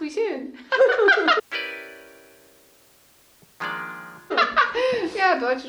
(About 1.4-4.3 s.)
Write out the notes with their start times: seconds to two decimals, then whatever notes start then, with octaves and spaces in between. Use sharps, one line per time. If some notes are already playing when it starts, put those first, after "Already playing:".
1.52 C#4 E4 G4 A#4 B4 D5
3.60 D#3 F3 G#3 A#3 D4 D5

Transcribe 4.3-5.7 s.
ja, deutsche